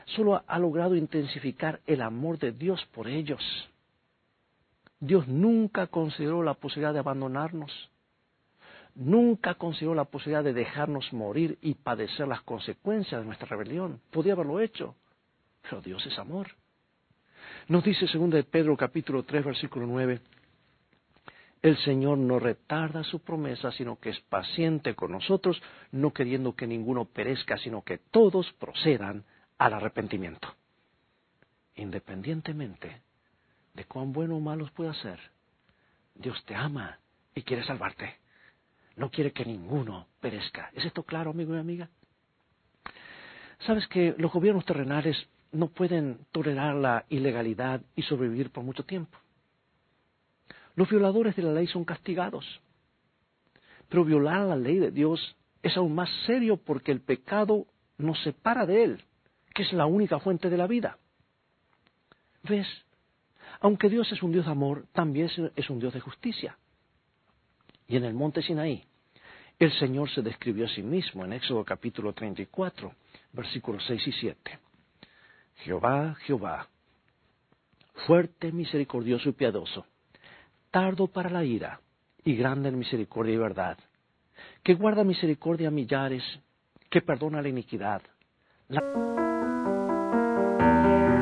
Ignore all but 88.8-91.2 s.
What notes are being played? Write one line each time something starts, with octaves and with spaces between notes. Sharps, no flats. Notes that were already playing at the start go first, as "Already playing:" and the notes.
Already playing: C#4
A#3
E4
B3
G3
E4
A#3
G3
E2
G3
B2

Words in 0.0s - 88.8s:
solo ha logrado intensificar el amor de Dios por ellos. Dios nunca consideró la posibilidad de abandonarnos nunca consideró la posibilidad de dejarnos morir y padecer las consecuencias de nuestra rebelión. Podía haberlo hecho, pero Dios es amor. Nos dice 2 de Pedro capítulo 3 versículo 9, el Señor no retarda su promesa, sino que es paciente con nosotros, no queriendo que ninguno perezca, sino que todos procedan al arrepentimiento. Independientemente de cuán bueno o malos pueda ser, Dios te ama y quiere salvarte no quiere que ninguno perezca. ¿Es esto claro, amigo y amiga? Sabes que los gobiernos terrenales no pueden tolerar la ilegalidad y sobrevivir por mucho tiempo. Los violadores de la ley son castigados. Pero violar la ley de Dios es aún más serio porque el pecado nos separa de Él, que es la única fuente de la vida. ¿Ves? Aunque Dios es un Dios de amor, también es un Dios de justicia. Y en el monte Sinaí, el Señor se describió a sí mismo en Éxodo capítulo 34, versículos 6 y 7. Jehová, Jehová, fuerte, misericordioso y piadoso, tardo para la ira y grande en misericordia y verdad, que guarda misericordia a millares, que perdona la iniquidad, la